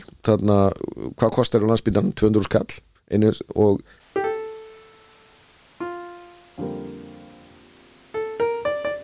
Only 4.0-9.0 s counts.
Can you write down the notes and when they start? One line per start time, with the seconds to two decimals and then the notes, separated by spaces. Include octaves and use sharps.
4.16 G4
4.24 A4
5.80 F4
6.58 F2 D3 G3 A#3
8.14 A4
8.40 A#4
8.65 D5
8.85 D5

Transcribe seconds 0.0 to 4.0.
þarna hvað kostar á landsbítan, 200 skall einu, og